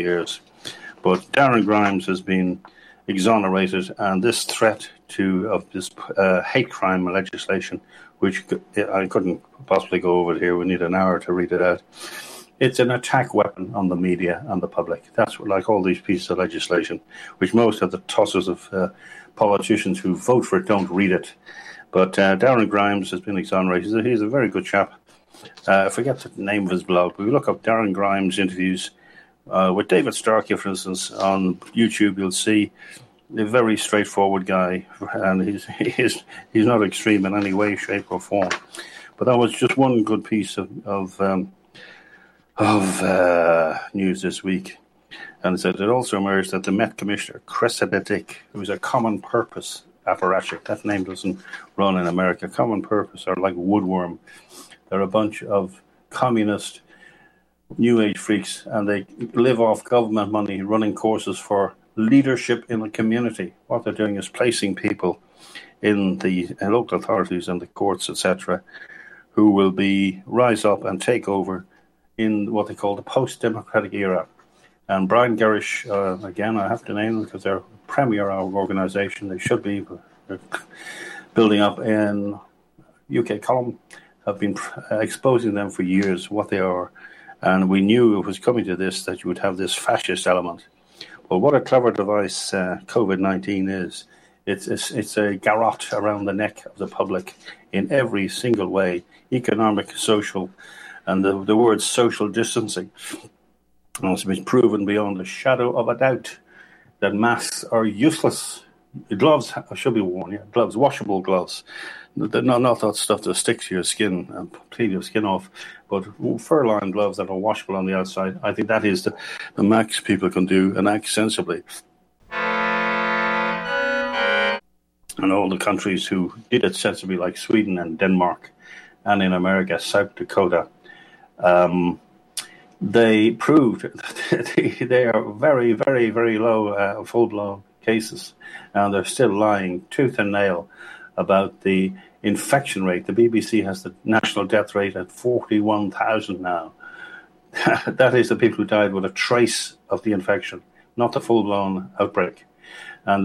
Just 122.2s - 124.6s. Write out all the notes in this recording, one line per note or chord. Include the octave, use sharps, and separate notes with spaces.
F3 A3 A4 B4 C#5
B3 C#4 F#6
G#3 A#3 B4 C#5 G5 F#6